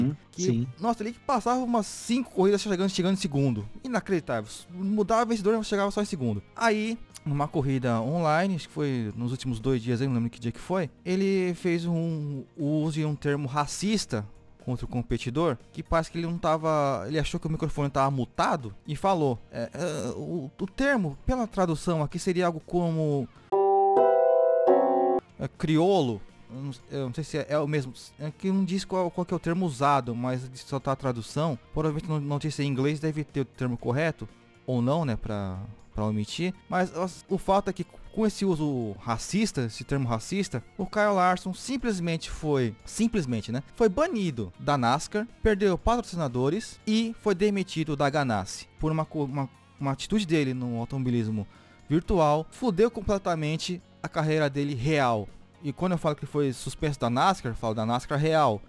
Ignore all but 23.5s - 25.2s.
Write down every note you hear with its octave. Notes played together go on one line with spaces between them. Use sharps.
G3
B4 C5 E5 F#5
F#3 C4 C#4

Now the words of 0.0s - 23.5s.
Uhum, que, sim. Nossa, ele passava umas 5 corridas chegando, chegando em segundo. Inacreditável. Mudava vencedor e chegava só em segundo. Aí, numa corrida online, acho que foi nos últimos dois dias, eu não lembro que dia que foi, ele fez um uso de um termo racista contra o competidor, que parece que ele não tava. Ele achou que o microfone estava mutado e falou. É, é, o, o, termo, pela tradução aqui, seria algo como